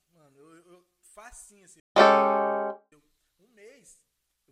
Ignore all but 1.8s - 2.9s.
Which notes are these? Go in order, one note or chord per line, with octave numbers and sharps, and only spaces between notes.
G#3 C#4 G4 A4